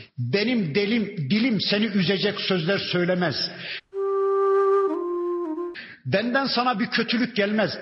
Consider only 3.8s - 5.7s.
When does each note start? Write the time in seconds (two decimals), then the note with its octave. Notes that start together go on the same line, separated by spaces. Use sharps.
3.94 G4
4.89 D#4
4.94 F4
5.45 D#4
5.56 F4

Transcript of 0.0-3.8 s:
Benim delim, dilim seni üzecek sözler söylemez.